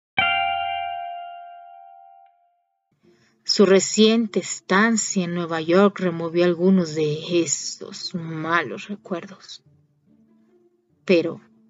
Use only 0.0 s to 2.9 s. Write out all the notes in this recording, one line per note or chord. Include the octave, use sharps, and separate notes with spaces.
F5 G5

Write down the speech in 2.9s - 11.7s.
Su reciente estancia en Nueva York removió algunos de esos malos recuerdos. Pero